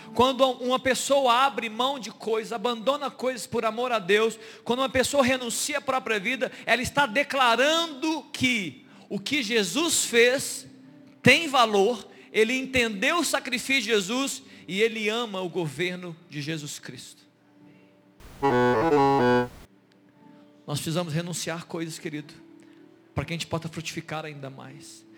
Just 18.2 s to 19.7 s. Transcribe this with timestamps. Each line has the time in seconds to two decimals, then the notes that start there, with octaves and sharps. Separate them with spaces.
18.43 C#3
18.51 B2
18.74 A2
18.82 E3
18.90 D3
18.97 C#3
19.19 B2